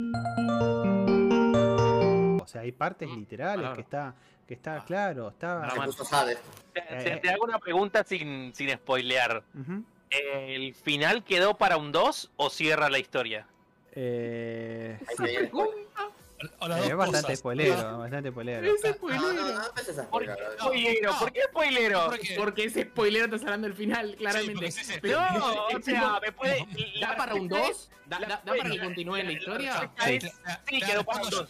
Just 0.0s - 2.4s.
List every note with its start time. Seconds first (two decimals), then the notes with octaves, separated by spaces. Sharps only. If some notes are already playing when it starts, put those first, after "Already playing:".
Already playing: A#3
0.14 A#2 F5
0.25 F5
0.37 A#3 F5
0.48 D5
0.61 A#2 A#4
0.84 G3
1.07 A#3 G4
1.31 A#3 A#4
1.54 A#2 D5
1.78 A#2 A#4
2.01 F3 G4